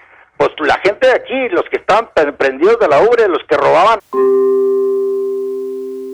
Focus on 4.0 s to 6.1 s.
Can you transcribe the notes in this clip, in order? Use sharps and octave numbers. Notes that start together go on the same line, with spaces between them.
C4 G4 C6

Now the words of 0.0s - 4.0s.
pues la gente de aquí, los que estaban prendidos de la ubre, los que robaban